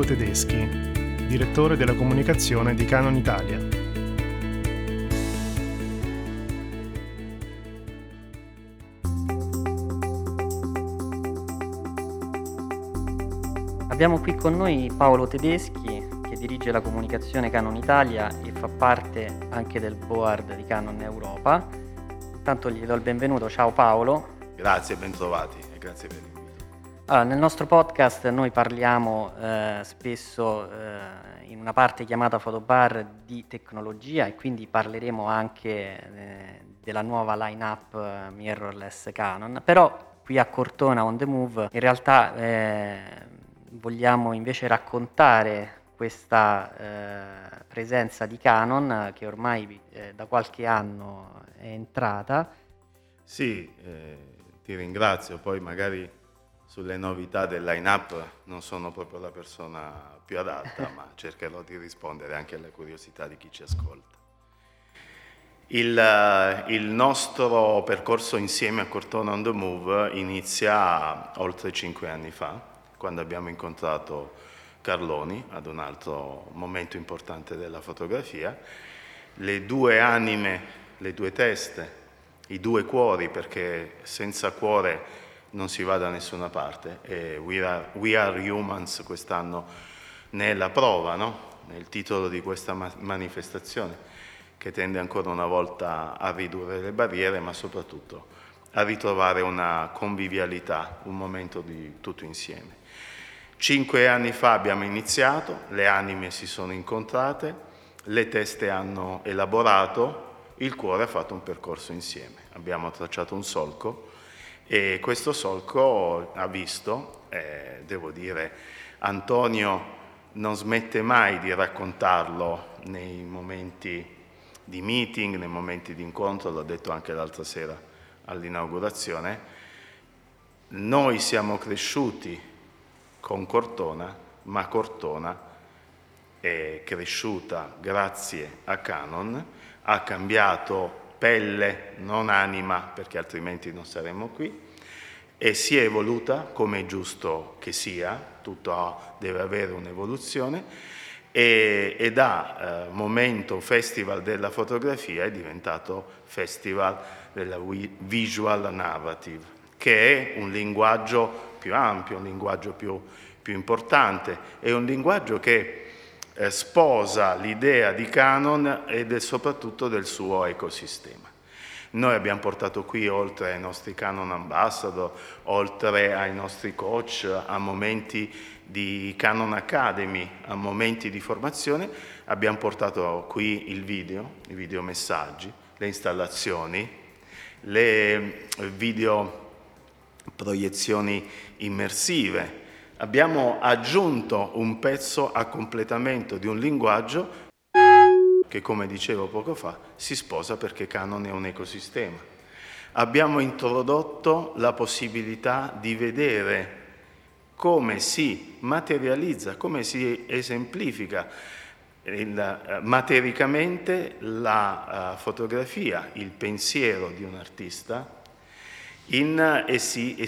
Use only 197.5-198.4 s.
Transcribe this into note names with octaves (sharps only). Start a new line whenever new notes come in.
F#4 G#5